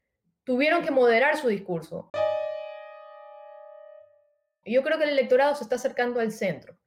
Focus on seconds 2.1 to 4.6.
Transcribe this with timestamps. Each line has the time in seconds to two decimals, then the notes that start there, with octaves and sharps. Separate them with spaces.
2.14 D5 D#5 G#5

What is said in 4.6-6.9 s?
Y yo creo que el electorado se está acercando al centro.